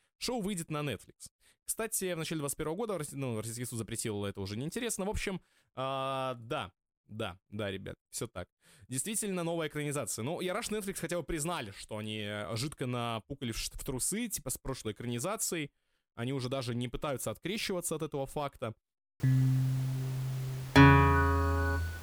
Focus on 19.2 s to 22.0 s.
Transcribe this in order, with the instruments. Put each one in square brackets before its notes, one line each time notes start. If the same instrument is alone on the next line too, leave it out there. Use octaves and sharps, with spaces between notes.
[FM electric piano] C3
[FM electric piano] E2 F#6 [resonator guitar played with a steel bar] C#3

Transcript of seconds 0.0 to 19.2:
Шоу выйдет на Netflix. Кстати, в начале 2021 года ну, Российский суд запретил, это уже неинтересно. В общем, а, да, да, да, ребят, все так. Действительно, новая экранизация. Но я рад, что Netflix хотя бы признали, что они э, жидко напукали в, в трусы, типа с прошлой экранизацией. Они уже даже не пытаются открещиваться от этого факта.